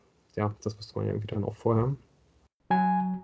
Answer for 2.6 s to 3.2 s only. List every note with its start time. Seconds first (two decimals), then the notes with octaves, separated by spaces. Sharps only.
2.70 F#3 G#5